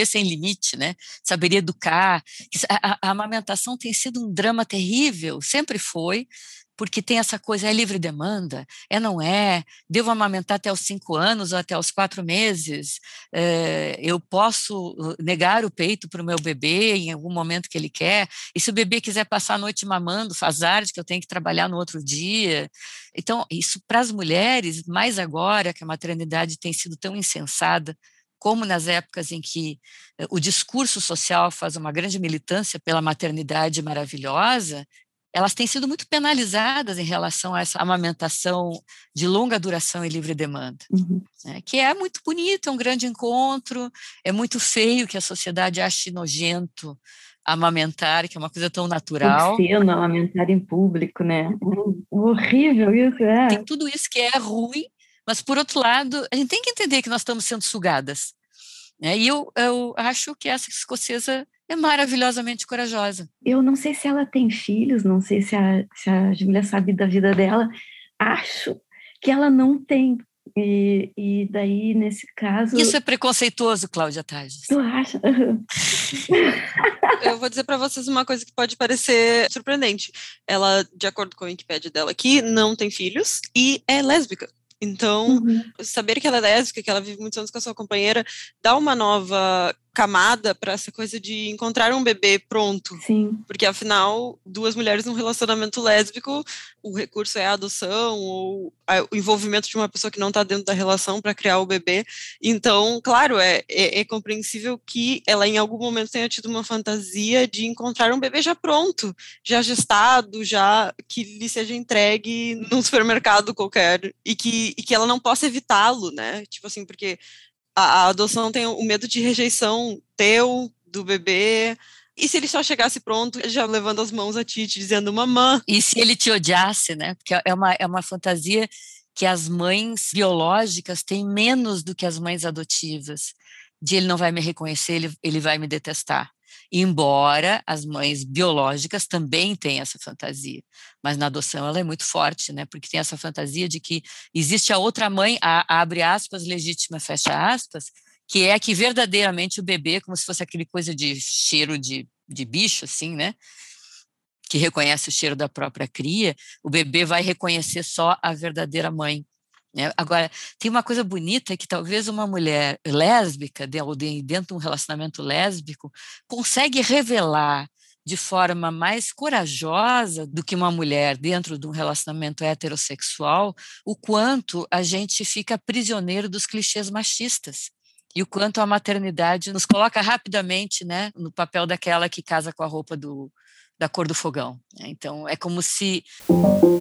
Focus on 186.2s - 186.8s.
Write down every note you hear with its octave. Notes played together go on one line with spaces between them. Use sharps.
F2 F3
G1
F3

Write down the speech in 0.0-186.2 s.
sem limite, né, saberia educar. A, a, a amamentação tem sido um drama terrível, sempre foi, porque tem essa coisa, é livre demanda, é não é, devo amamentar até os cinco anos ou até os quatro meses, é, eu posso uh, negar o peito para o meu bebê em algum momento que ele quer, e se o bebê quiser passar a noite mamando, faz arte que eu tenho que trabalhar no outro dia. Então, isso para as mulheres, mais agora que a maternidade tem sido tão insensada, como nas épocas em que eh, o discurso social faz uma grande militância pela maternidade maravilhosa, elas têm sido muito penalizadas em relação a essa amamentação de longa duração e livre demanda, uhum. né, que é muito bonito, é um grande encontro, é muito feio que a sociedade ache nojento amamentar, que é uma coisa tão natural. Cena, amamentar em público, né? Horrível isso, é. Tem tudo isso que é ruim, mas por outro lado, a gente tem que entender que nós estamos sendo sugadas. Né? E eu, eu acho que essa escocesa é maravilhosamente corajosa. Eu não sei se ela tem filhos, não sei se a, se a Júlia sabe da vida dela. Acho que ela não tem. E, e daí, nesse caso. Isso é preconceituoso, Cláudia Tages. Tu acha? Eu vou dizer para vocês uma coisa que pode parecer surpreendente. Ela, de acordo com a Wikipedia dela aqui, não tem filhos e é lésbica. Então, uhum. saber que ela é lésbica, que ela vive muitos anos com a sua companheira, dá uma nova camada para essa coisa de encontrar um bebê pronto. Sim. Porque afinal, duas mulheres num relacionamento lésbico, o recurso é a adoção ou o envolvimento de uma pessoa que não está dentro da relação para criar o bebê. Então, claro, é, é, é, compreensível que ela em algum momento tenha tido uma fantasia de encontrar um bebê já pronto, já gestado, já que lhe seja entregue num supermercado qualquer e que, e que ela não possa evitá-lo, né? Tipo assim, porque a, a adoção tem o medo de rejeição teu, do bebê, e se ele só chegasse pronto, já levando as mãos a ti, te dizendo mamã? E se ele te odiasse, né? Porque é uma, é uma fantasia que as mães biológicas têm menos do que as mães adotivas. De ele não vai me reconhecer, ele, ele vai me detestar. Embora as mães biológicas também tenham essa fantasia, mas na adoção ela é muito forte, né? Porque tem essa fantasia de que existe a outra mãe, a, abre aspas, legítima, fecha aspas, que é que verdadeiramente o bebê, como se fosse aquele coisa de cheiro de, de bicho, assim, né? Que reconhece o cheiro da própria cria, o bebê vai reconhecer só a verdadeira mãe. Né? Agora, tem uma coisa bonita que talvez uma mulher lésbica, dentro de um relacionamento lésbico, consegue revelar de forma mais corajosa do que uma mulher dentro de um relacionamento heterossexual, o quanto a gente fica prisioneiro dos clichês machistas e o quanto a maternidade nos coloca rapidamente né, no papel daquela que casa com a roupa do, da cor do fogão. Né? Então, é como se